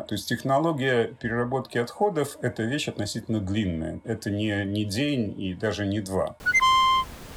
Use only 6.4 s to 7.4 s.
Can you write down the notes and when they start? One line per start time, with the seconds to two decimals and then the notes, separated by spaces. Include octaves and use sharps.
6.46 F#6
6.54 C7
6.61 C6